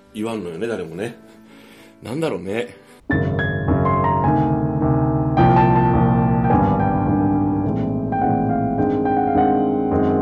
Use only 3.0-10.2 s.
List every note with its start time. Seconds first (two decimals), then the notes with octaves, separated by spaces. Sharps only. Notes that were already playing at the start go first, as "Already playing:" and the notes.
3.10 G#1 F#2 C#3 A6
3.39 G#6
3.67 G#1 F#2 C#3
3.85 C6
4.04 A#5
4.24 D2 C3 D#3 G#5
4.81 D2 C3 D#3
5.37 C2 A#2 F3 G5
5.56 A5
5.76 A5
5.93 C2 A#2 F3
6.44 G5
6.50 G#1 G2 D3 G3 B3 G#5
6.80 G5
7.07 G#1 G2 D3 G3 B3
7.64 A#1 A2 E3 G#3 C4
8.12 G5
8.21 A#1 A2 E3 G#3 C4 F#5
8.49 F5
8.78 G2 D#3 G#3 C4 G5
9.05 G5
9.17 F#5
9.27 F5
9.34 G2 D#3 G#3 C4 F#5
9.91 F#2 D#3 G#3 C4